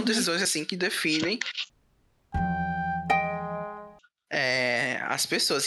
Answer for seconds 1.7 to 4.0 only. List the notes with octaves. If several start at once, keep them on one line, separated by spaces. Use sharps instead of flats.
E2 F3 G5
G#3 D#5 G5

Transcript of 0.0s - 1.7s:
decisões assim que definem